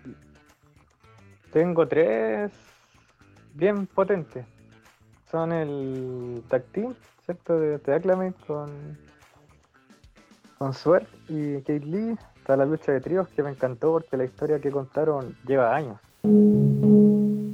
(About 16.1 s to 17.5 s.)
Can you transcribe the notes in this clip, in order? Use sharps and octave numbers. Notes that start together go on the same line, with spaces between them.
G#3
C#3
G#3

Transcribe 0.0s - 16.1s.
tengo tres bien potentes. Son el tag team, ¿cierto? De, de con, con Swerve y Kate Lee. Está la lucha de tríos que me encantó porque la historia que contaron lleva años,